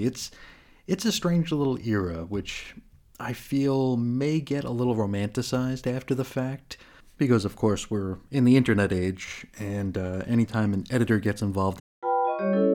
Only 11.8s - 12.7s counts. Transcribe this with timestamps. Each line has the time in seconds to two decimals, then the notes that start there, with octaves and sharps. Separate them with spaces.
12.03 F4 B4 G5 A5 B5
12.25 F4 D#5 C#6
12.39 G3 G4 C#5 D#5
12.53 C#4 E4 A4 C#5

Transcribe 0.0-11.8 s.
It's it's a strange little era, which I feel may get a little romanticized after the fact, because of course we're in the internet age, and uh, anytime an editor gets involved